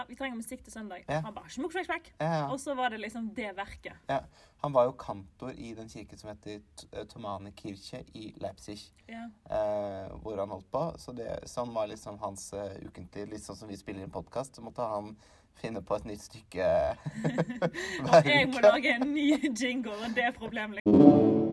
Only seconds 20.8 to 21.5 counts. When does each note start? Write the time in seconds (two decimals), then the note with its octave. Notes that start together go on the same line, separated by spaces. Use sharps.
20.86 G#2
20.92 F#2
20.99 D3
21.06 A2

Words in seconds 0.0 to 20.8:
vi trenger musikk til søndag. Ja. Han bare smukk, smukk, smukk. ja, Og så var det liksom det verket. ja, Han var jo kantor i den kirken som heter eh, Tomane Kirche i Leipzig. Ja. eh, hvor han holdt på. Så det, sånn var liksom hans uh, ukentlige Litt sånn som vi spiller inn podkast, så måtte han finne på et nytt stykke hver Jeg må lage en ny jingle, og det er problemet,